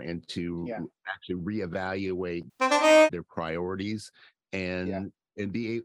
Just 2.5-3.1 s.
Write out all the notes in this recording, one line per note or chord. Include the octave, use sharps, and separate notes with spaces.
C4
D4
D#4